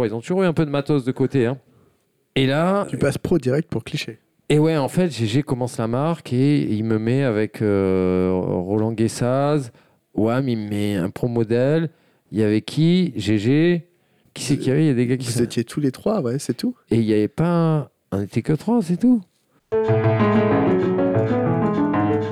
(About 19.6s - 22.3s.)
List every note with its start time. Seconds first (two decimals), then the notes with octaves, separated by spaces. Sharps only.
19.72 A3
19.88 A2
20.04 A2
20.20 G#3
20.35 G#3
20.51 A1
20.67 F#3
20.83 F#3
20.98 C#4
21.14 A2
21.30 B3
21.46 E3
21.62 G#3
21.77 D4
21.93 G#2
22.09 A3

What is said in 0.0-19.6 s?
Ils ont toujours eu un peu de matos de côté. hein. Et là, Tu passes pro direct pour cliché. et ouais, en fait, GG commence la marque et il me met avec euh, Roland Guessaz. Wam, il me met un pro modèle. Il y avait qui? GG. Qui c'est qu'il y avait? Il y a des gars qui Vous sont- étiez tous les trois, ouais, c'est tout. Et il n'y avait pas. un- On était que trois, c'est tout.